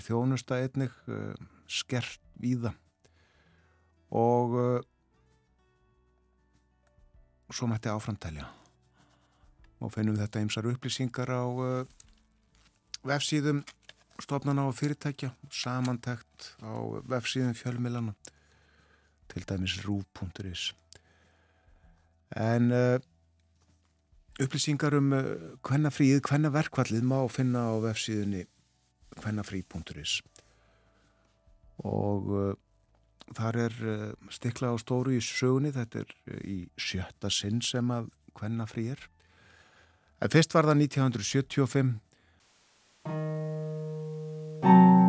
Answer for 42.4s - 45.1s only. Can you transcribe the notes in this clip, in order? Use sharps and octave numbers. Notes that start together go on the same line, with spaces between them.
D#3
C3 F#3 A5 A#5